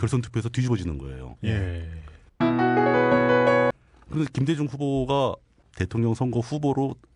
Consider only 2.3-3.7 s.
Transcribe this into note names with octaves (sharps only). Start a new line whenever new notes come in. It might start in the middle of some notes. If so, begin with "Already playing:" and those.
B2 E4
F#4
G#4
C#5
B4
B2 C#5
B4
C#5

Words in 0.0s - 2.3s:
결선 투표에서 뒤집어지는 거예요. 예.